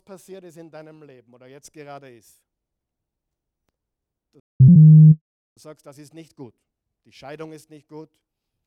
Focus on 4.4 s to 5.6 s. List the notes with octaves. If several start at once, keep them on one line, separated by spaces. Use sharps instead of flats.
C3
F3
D#3